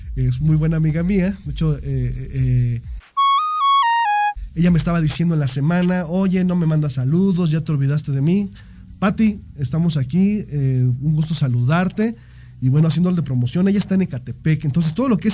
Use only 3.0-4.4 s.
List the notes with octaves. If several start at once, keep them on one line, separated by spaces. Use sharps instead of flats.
C#6
D#6
C#6
A#5
G#5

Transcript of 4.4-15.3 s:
ella me estaba diciendo en la semana, oye, no me mandas saludos, ya te olvidaste de mí. Pati, estamos aquí, un gusto saludarte. Y bueno, haciendo el de promoción, ella está en Ecatepec, entonces todo lo que es